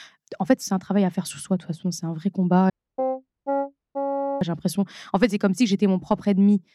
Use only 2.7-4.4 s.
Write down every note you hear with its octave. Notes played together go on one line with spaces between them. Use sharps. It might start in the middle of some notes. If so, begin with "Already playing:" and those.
C4
C#4
C#4